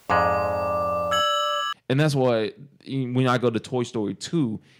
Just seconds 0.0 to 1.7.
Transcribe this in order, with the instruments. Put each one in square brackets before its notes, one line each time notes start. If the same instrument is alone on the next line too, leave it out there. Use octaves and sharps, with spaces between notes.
[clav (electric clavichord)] F2 G#2 G#3 [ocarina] D5 [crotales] D6
[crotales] E6 G#6 F#7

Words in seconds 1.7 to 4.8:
And that's why when I go to Toy Story 2,